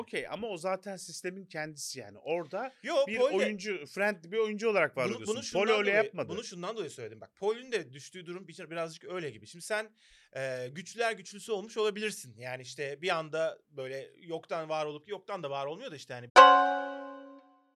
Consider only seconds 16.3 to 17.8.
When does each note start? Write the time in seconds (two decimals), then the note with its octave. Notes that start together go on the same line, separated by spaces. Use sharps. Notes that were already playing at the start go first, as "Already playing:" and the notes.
16.36 C#4 C5 F#5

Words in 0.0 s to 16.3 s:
Okey ama o zaten sistemin kendisi yani. Orada Yo, bir Paul de- oyuncu, friendly bir oyuncu olarak var bunu, oluyorsun. bunu öyle dolayı, yapmadı. Bunu şundan dolayı söyledim. Bak Paul'ün de düştüğü durum bir- birazcık öyle gibi. Şimdi sen e, güçlüler güçlüsü olmuş olabilirsin. Yani işte bir anda böyle yoktan var olup yoktan da var olmuyor da işte hani